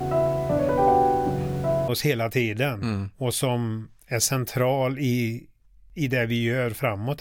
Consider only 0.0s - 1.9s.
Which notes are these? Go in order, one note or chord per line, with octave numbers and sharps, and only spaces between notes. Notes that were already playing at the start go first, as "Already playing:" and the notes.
Already playing: E2 C#3 E3 F#4 F#5
E4 E5
E2 B2 D4 D5
C#5
B4
G4 G5
F#4 F#5
F#2 C#3 E3
E4 E5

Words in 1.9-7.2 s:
oss hela tiden mm. och som är central i, i det vi gör framåt